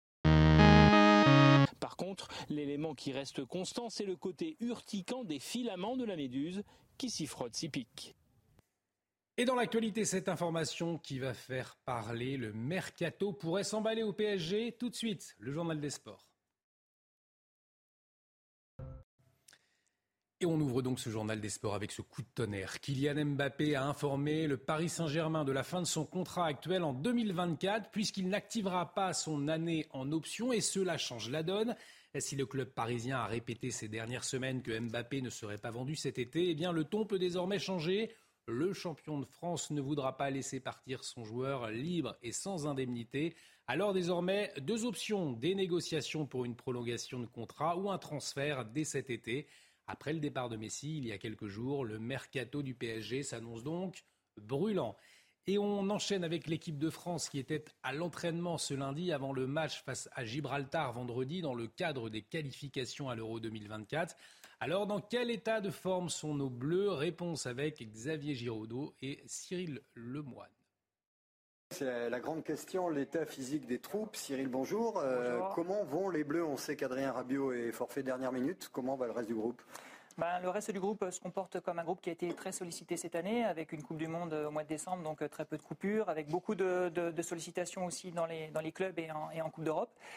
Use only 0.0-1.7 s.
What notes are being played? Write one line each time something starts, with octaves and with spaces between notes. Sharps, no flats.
D#2
G#3
D#4
C#3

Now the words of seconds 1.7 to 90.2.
Par contre, l'élément qui reste constant, c'est le côté urticant des filaments de la méduse qui s'y frotte, s'y pique. Et dans l'actualité, cette information qui va faire parler, le mercato pourrait s'emballer au PSG tout de suite, le journal des sports. Et on ouvre donc ce journal des sports avec ce coup de tonnerre. Kylian Mbappé a informé le Paris Saint-Germain de la fin de son contrat actuel en 2024 puisqu'il n'activera pas son année en option et cela change la donne. Si le club parisien a répété ces dernières semaines que Mbappé ne serait pas vendu cet été, eh bien le ton peut désormais changer. Le champion de France ne voudra pas laisser partir son joueur libre et sans indemnité. Alors désormais, deux options, des négociations pour une prolongation de contrat ou un transfert dès cet été. Après le départ de Messi, il y a quelques jours, le mercato du PSG s'annonce donc brûlant. Et on enchaîne avec l'équipe de France qui était à l'entraînement ce lundi avant le match face à Gibraltar vendredi dans le cadre des qualifications à l'Euro 2024. Alors dans quel état de forme sont nos Bleus? Réponse avec Xavier Giraudot et Cyril Lemoine. C'est la, grande question, l'état physique des troupes. Cyril, bonjour. Euh, comment vont les Bleus? On sait qu'Adrien Rabiot est forfait dernière minute. Comment va le reste du groupe? Ben, le reste du groupe se comporte comme un groupe qui a été très sollicité cette année, avec une Coupe du Monde au mois de décembre, donc euh, très peu de coupures, avec beaucoup de, sollicitations aussi dans les, clubs et en, Coupe d'Europe.